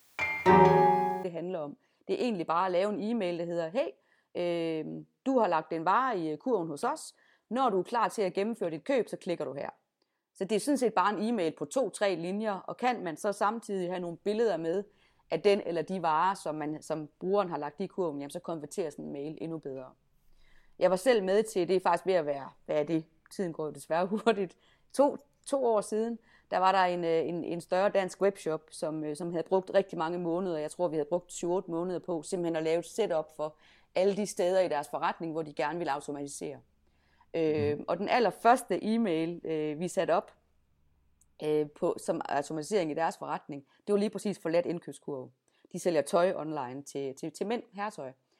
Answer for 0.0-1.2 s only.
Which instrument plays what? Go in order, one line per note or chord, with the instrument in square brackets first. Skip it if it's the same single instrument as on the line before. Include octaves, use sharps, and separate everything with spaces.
[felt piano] C7 D7
[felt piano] E2 A#5 [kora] F#3 G4
[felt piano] G#5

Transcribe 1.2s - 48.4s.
det handler om. Det er egentlig bare at lave en e-mail, der hedder, hey, øh, du har lagt en vare i kurven hos os, når du er klar til at gennemføre dit køb, så klikker du her. Så det er sådan set bare en e-mail på to-tre linjer, og kan man så samtidig have nogle billeder med af den eller de varer, som, man, som brugeren har lagt i kurven, jamen så konverterer sådan en mail endnu bedre. Jeg var selv med til, det er faktisk ved at være, hvad er det, tiden går jo desværre hurtigt, to, to år siden, der var der en, øh, en, en større dansk webshop, som, øh, som havde brugt rigtig mange måneder, jeg tror vi havde brugt 7-8 måneder på, simpelthen at lave et setup for alle de steder i deres forretning, hvor de gerne ville automatisere. Øh, og den allerførste e-mail, øh, vi satte op øh, på, som automatisering i deres forretning, det var lige præcis for let indkøbskurve. De sælger tøj online til, til, til mænd, herretøj.